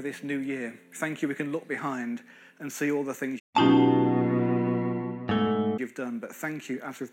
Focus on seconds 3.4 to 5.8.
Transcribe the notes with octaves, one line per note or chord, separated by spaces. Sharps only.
B2 F#3 C#4 D#4 F4 G4 A5
G#2 A3